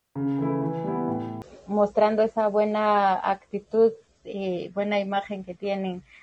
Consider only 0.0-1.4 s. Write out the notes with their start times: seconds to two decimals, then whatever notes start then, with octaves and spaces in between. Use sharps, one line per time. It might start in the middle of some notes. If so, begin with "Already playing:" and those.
0.15 C#3
0.38 E3 A3 E4
0.61 E3
0.84 G3 B3 E4
1.08 A2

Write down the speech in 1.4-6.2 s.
mostrando esa buena actitud y buena imagen que tienen